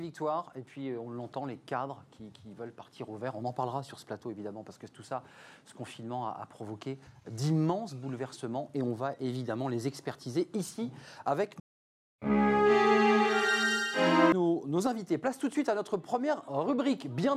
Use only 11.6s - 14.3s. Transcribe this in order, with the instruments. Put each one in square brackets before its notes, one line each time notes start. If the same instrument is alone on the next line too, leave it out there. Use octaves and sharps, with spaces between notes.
[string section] C#2 [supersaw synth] G#4
[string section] A3 G4
[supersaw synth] F6 G6 A#6
[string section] F3 C4 G#4 [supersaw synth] D#4 E4 C5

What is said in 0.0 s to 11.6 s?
Victoire. Et puis euh, on l'entend, les cadres qui, veulent partir au vert. On en parlera sur ce plateau évidemment parce que tout ça, ce confinement a, provoqué d'immenses bouleversements et on va évidemment les expertiser ici avec